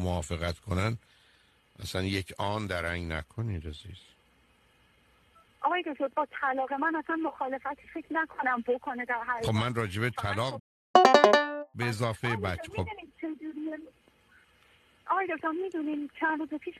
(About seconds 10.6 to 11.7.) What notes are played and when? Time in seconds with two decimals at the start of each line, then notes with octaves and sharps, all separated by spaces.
10.95 F#4
11.05 C4
11.14 D4
11.24 G#3
11.33 D4